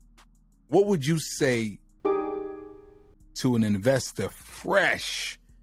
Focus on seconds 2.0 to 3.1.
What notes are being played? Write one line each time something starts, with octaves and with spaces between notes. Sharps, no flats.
D#4 G4 G#4 D6